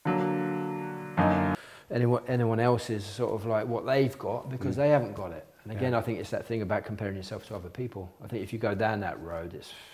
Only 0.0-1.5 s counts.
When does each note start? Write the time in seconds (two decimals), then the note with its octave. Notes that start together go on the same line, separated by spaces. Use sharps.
0.05 D3 F#3 A#3
1.17 F#2 D3 F#3 A#3 D#4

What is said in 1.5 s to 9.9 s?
anyone anyone else's sort of like what they've got because Mm. they haven't got it. And again, Yeah. I think it's that thing about comparing yourself to other people. I think if you go down that road, it's